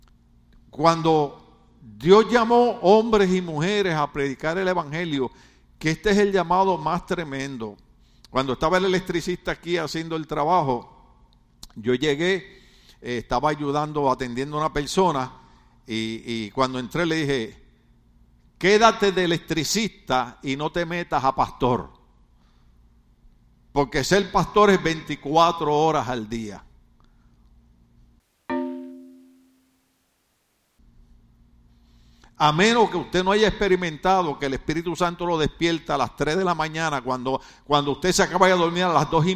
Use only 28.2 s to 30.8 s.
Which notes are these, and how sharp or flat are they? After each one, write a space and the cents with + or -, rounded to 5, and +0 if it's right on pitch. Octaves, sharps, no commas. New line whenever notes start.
C4 +0 F4 -10 D5 +20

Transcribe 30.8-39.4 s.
A menos que usted no haya experimentado que el Espíritu Santo lo despierta a las 3 de la mañana, cuando, cuando usted se acaba de dormir a las 2 y